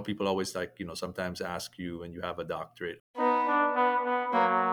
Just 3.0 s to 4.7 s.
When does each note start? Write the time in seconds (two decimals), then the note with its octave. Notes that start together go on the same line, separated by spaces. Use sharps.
3.18 B3 D#4
3.47 D4
3.75 B3
4.04 B3
4.33 F#3 A#3